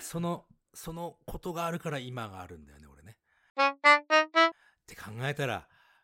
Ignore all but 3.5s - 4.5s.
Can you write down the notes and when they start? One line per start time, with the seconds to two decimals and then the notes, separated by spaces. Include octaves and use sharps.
3.58 C#4
3.85 D4
4.11 D#4
4.36 E4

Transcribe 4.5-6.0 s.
って考えたら、